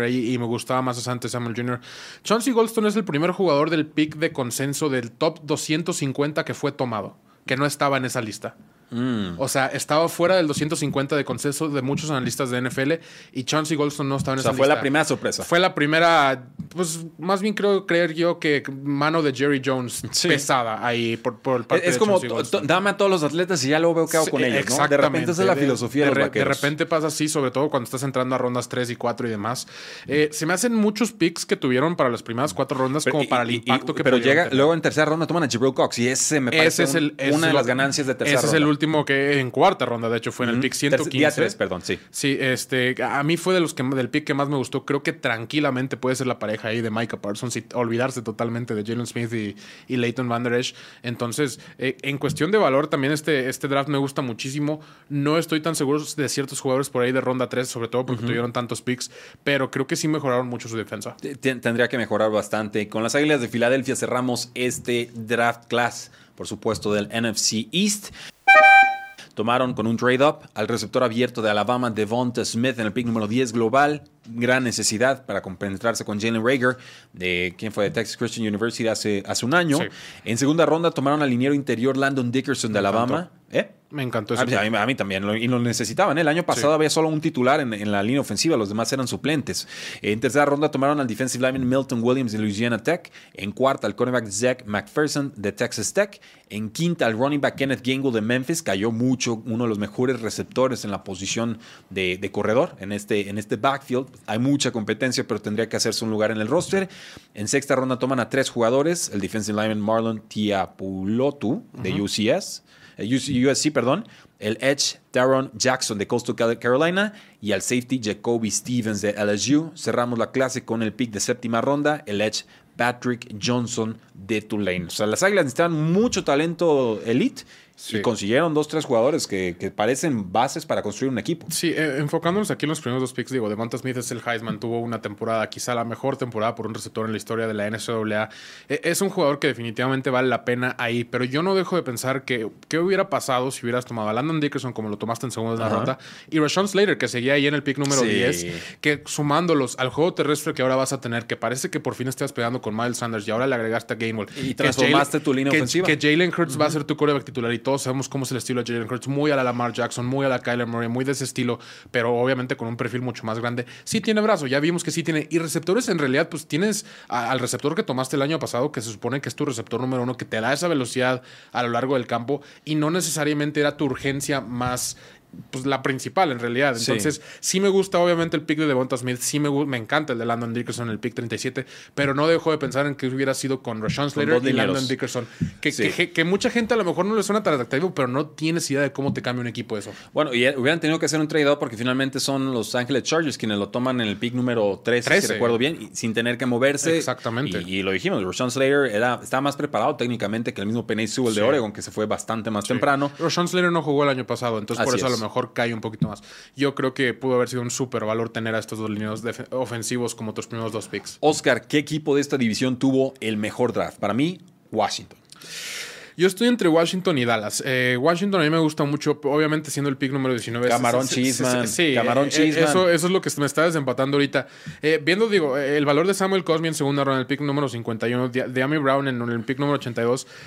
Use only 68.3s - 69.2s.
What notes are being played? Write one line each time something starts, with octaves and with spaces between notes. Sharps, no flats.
G5
D#5
G5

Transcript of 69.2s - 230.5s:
Tomaron con un trade-up al receptor abierto de Alabama, Devonta Smith, en el pick número 10 global. Gran necesidad para compenetrarse con Jalen Rager, de quien fue de Texas Christian University hace, hace un año. En segunda ronda tomaron al liniero interior Landon Dickerson de Alabama. ¿Eh? Me encantó eso. A, mí, también, y lo necesitaban. ¿eh? El año pasado había solo un titular en, la línea ofensiva, los demás eran suplentes. En tercera ronda tomaron al defensive lineman Milton Williams de Louisiana Tech. En cuarta, al cornerback Zach McPherson de Texas Tech. En quinta, al running back Kenneth Gangle de Memphis. Cayó mucho, uno de los mejores receptores en la posición de, corredor en este, en este backfield. Hay mucha competencia, pero tendría que hacerse un lugar en el roster. En sexta ronda toman a tres jugadores: el defensive lineman Marlon Tiapulotu de UCS. USC, perdón, el Edge Darren Jackson de Coastal Carolina y al safety Jacoby Stevens de LSU. Cerramos la clase con el pick de séptima ronda, el Edge Patrick Johnson de Tulane. O sea, las Águilas necesitan mucho talento elite y consiguieron dos, tres jugadores que, parecen bases para construir un equipo. Sí, eh, enfocándonos aquí en los primeros dos picks, digo, Devonta Smith es el Heisman, tuvo una temporada, quizá la mejor temporada por un receptor en la historia de la NCAA. Eh, es un jugador que definitivamente vale la pena ahí, pero yo no dejo de pensar que qué hubiera pasado si hubieras tomado a Landon Dickerson como lo tomaste en segunda ronda y Rashawn Slater, que seguía ahí en el pick número 10, que sumándolos al juego terrestre que ahora vas a tener, que parece que por fin estás pegando con Miles Sanders y ahora le agregaste a Gainwell. Y transformaste tu línea ofensiva. Que Jalen Hurts va a ser tu coreback titular y todos sabemos cómo es el estilo de Jalen Hurts, muy a la Lamar Jackson, muy a la Kyler Murray, muy de ese estilo, pero obviamente con un perfil mucho más grande. Sí tiene brazo, ya vimos que sí tiene. Y receptores, en realidad, pues tienes al receptor que tomaste el año pasado, que se supone que es tu receptor número uno, que te da esa velocidad a lo largo del campo y no necesariamente era tu urgencia más pues, la principal en realidad. Entonces, sí. me gusta obviamente el pick de Devonta Smith, sí me, me encanta el de Landon Dickerson, el pick 37, pero no dejo de pensar en que hubiera sido con Rashawn Slater y Landon Dickerson. Que, que, mucha gente a lo mejor no le suena tan atractivo, pero no tienes idea de cómo te cambia un equipo eso. Bueno, y hubieran tenido que hacer un trade porque finalmente son los Ángeles Chargers quienes lo toman en el pick número 13, si recuerdo bien, sin tener que moverse. Exactamente. Y, lo dijimos, Rashawn Slater era, estaba más preparado técnicamente que el mismo Penny Sewell de Oregon, que se fue bastante más temprano. Rashawn Slater no jugó el año pasado, entonces por eso a lo mejor cae un poquito más. Yo creo que pudo haber sido un súper valor tener a estos dos líneas ofensivos como tus primeros dos picks. Oscar, ¿qué equipo de esta división tuvo el mejor draft? Para mí, Washington. Yo estoy entre Washington y Dallas. Eh, Washington a mí me gusta mucho, obviamente siendo el pick número 19. Camarón Chisman. Sí, Camarón eh, Eso, eso es lo que me está desempatando ahorita. Eh, viendo, digo, el valor de Samuel Cosme en segunda ronda, el pick número 51, de Amy Brown en el pick número 82,